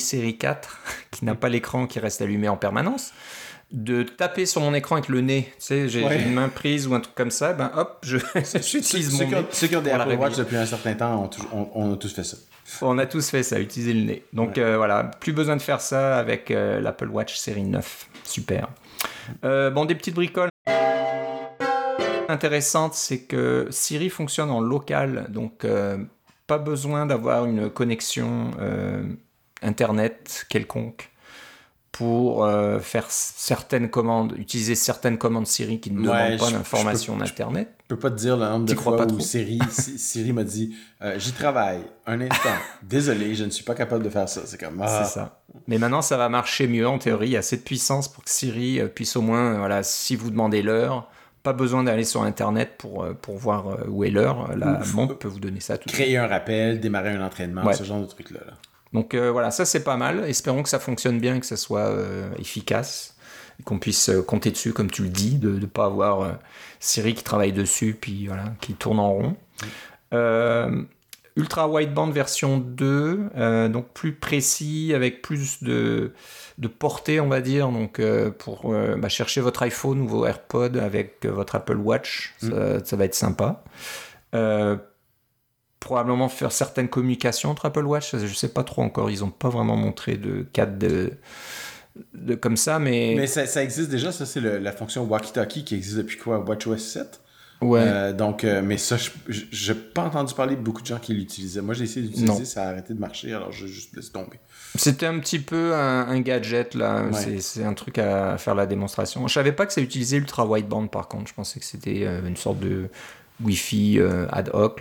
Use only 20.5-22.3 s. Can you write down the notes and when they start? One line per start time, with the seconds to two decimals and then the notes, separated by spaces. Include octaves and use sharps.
20.67 C3 G3 A#3 A#4 E5
21.60 C4 B4 C5
21.99 G#3 F4 G4 C#5 D5 E5